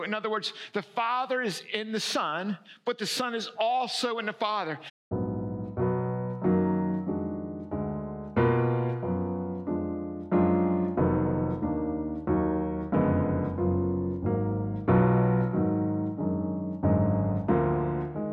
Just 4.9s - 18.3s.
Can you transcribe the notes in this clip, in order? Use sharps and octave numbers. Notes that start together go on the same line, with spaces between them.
A#1 G#2 F#3 B3
B2 F#3 B3
F#2 D#3 F#3 A#3
F2 D#3 G#3 D4 F#4
D2 D3 G#3
B2 A#3 F4 B4
F#2 F3 B3
F2 F3 G#3 D4
F#2 F3 G#3 D4 F4
F1 F2 D#3 F#3 B3
D#2 D#3 A#3 D4
D#2 D#3 F#3
F#1 F2 D3 G#3 B3
F#1 F#2 F3 B3 F4
G#1 G#2 F#3 A#3
B1 B2 F#3 B3 F4
G#2 D#3 F#3
F#2 D#3 G#3 D4
G#1 F#2 D3 G#3 D#4
D2 D3 F3 A#3
D#3 G#3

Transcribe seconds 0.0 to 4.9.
In other words, the Father is in the Son, but the Son is also in the Father.